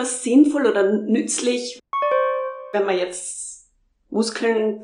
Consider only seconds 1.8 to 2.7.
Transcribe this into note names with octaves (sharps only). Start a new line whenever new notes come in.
C#6
D5
C5